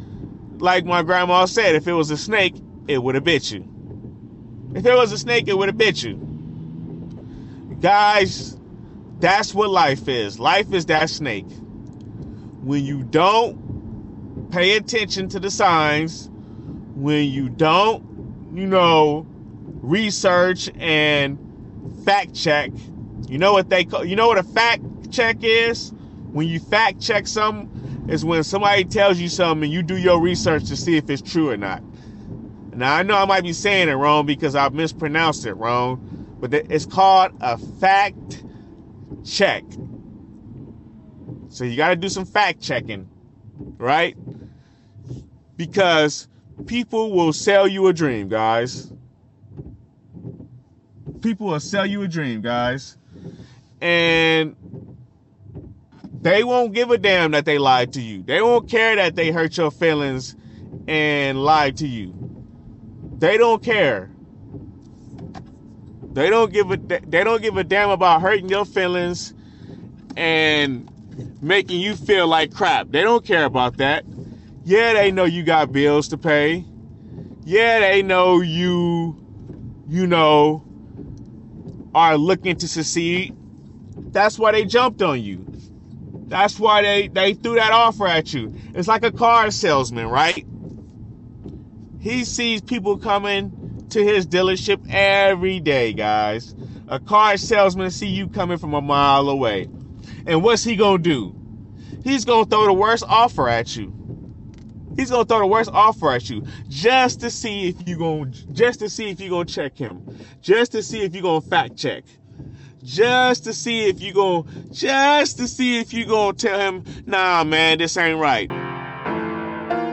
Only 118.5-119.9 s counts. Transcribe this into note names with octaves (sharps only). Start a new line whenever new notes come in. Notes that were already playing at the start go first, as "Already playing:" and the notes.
Already playing: D2 C3 F3
G1 F2 E3 A3
E3 A#3 F4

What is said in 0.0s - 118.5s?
like my grandma said, if it was a snake, it would have bit you. If it was a snake, it would have bit you. Guys, that's what life is. Life is that snake. When you don't pay attention to the signs, when you don't, you know, research and fact check, you know what they call, you know what a fact check is? When you fact check something, is when somebody tells you something and you do your research to see if it's true or not. Now I know I might be saying it wrong because I've mispronounced it wrong, but it's called a fact check. So you got to do some fact checking, right? Because people will sell you a dream, guys. People will sell you a dream, guys. And they won't give a damn that they lied to you. They won't care that they hurt your feelings and lied to you. They don't care. They don't give a they don't give a damn about hurting your feelings and making you feel like crap. They don't care about that. Yeah, they know you got bills to pay. Yeah, they know you you know are looking to succeed. That's why they jumped on you. That's why they they threw that offer at you. It's like a car salesman, right? He sees people coming to his dealership every day, guys. A car salesman see you coming from a mile away. And what's he going to do? He's going to throw the worst offer at you. He's going to throw the worst offer at you just to see if you going to just to see if you're going to check him. Just to see if you're going to fact check. Just to see if you going to just to see if you going to tell him, "Nah, man, this ain't right.